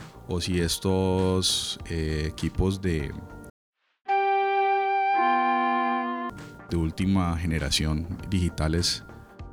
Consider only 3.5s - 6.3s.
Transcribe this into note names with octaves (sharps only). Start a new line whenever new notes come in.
G4 G5
B3 F4